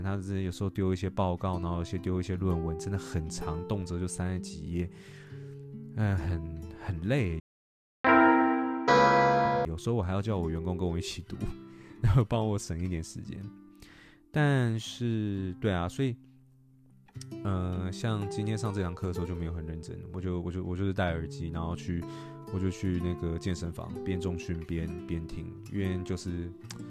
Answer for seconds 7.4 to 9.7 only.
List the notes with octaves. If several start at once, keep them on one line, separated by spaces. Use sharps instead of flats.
C4 E4 A#4
C#2 A#3 C#4 B4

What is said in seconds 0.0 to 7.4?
他是有时候丢一些报告，然后有些丢一些论文，真的很长，动辄就三十几页，呃，很很累。